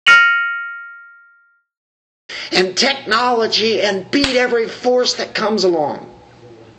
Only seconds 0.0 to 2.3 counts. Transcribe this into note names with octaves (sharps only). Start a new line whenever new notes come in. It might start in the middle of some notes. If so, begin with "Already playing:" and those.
F6 A#6 C#7 D#7 F7 F#7